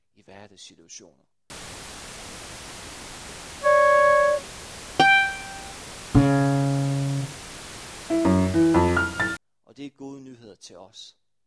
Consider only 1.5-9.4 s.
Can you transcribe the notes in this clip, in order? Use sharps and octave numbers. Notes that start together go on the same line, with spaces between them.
C#5 D5
G5
C#3
E4
F#2
E3
F2
F6
A6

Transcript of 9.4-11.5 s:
Og det er gode nyheder til os.